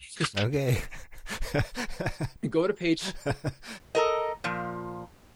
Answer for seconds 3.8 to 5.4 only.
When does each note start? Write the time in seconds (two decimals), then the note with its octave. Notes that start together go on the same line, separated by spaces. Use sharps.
3.95 A4 A#4 D#5
4.44 A#2 F3